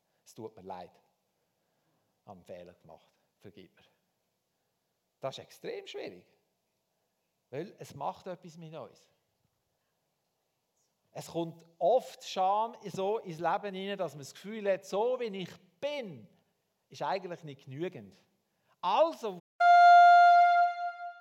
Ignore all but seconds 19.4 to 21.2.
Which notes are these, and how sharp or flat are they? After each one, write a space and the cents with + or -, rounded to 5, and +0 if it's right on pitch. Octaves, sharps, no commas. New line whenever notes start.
F5 +5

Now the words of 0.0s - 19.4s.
Es tut mir leid haben Fehler gemacht. Vergib mir. Das ist extrem schwierig. Weil es macht etwas mit uns. Es kommt oft Scham so ins Leben hinein, dass man das Gefühl hat, so wie ich bin, ist eigentlich nicht genügend. Also,